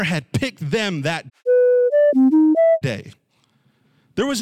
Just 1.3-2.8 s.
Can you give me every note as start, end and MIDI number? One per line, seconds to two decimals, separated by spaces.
1.46 1.88 71
1.91 2.12 74
2.14 2.28 60
2.32 2.53 63
2.56 2.74 76